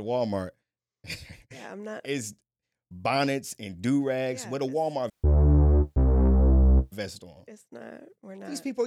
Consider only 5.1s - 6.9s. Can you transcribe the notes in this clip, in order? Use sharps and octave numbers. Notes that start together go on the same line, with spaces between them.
D2
C2